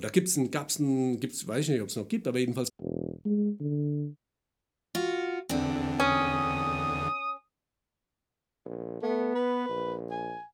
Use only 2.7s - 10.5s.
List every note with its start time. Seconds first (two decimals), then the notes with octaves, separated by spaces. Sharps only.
2.81 E1
3.25 G#3
3.60 D3
4.95 F4 F#4
5.49 E2 D3 C4 D4
6.00 C#4 D#6
8.65 A#1
9.02 A3 B3
9.35 B4
9.69 A#1
10.11 G#5